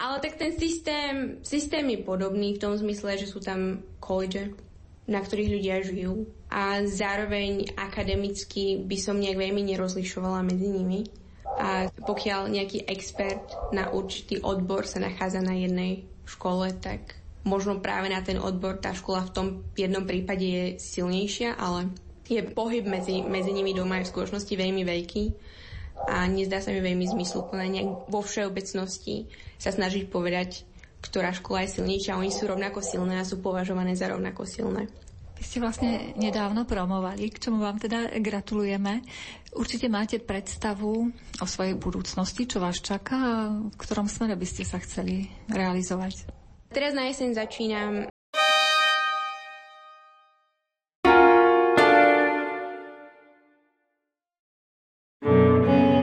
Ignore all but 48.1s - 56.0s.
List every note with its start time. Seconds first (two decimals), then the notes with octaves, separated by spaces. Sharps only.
48.35 D#5 G5
51.05 A#3 C#4 F4 F#4 A#4 G#5
51.77 D4 A4 D5 F5
55.24 F#2 B2 D3
55.65 F#2 C#3 B3 C#4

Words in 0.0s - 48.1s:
Ale tak ten systém, systém je podobný v tom zmysle, že sú tam college, na ktorých ľudia žijú. A zároveň akademicky by som nejak veľmi nerozlišovala medzi nimi. A pokiaľ nejaký expert na určitý odbor sa nachádza na jednej škole, tak možno práve na ten odbor tá škola v tom jednom prípade je silnejšia, ale je pohyb medzi, medzi nimi doma je v skutočnosti veľmi veľký a nezdá sa mi veľmi zmysluplné nejak vo všeobecnosti sa snažiť povedať, ktorá škola je silnejšia. Oni sú rovnako silné a sú považované za rovnako silné. Vy ste vlastne nedávno promovali, k čomu vám teda gratulujeme. Určite máte predstavu o svojej budúcnosti, čo vás čaká a v ktorom smere by ste sa chceli realizovať. Teraz na jeseň začínam